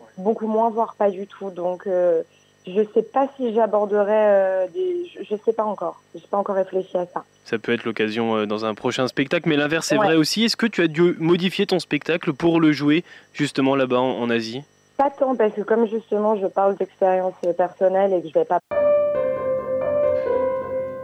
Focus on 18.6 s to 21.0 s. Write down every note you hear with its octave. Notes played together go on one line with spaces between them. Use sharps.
D5
C5
C5
C5
D5
C5
B4
C5
C5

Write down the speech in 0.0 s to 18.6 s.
beaucoup moins, voire pas du tout. Donc, je sais pas si j'aborderai euh, des... Je, je sais pas encore. J'ai pas encore réfléchi à ça. Ça peut être l'occasion euh, dans un prochain spectacle, mais l'inverse est Ouais. vrai aussi. Est-ce que tu as dû modifier ton spectacle pour le jouer justement là-bas en, en Asie? Pas tant, parce que comme justement je parle d'expérience personnelle et que je vais pas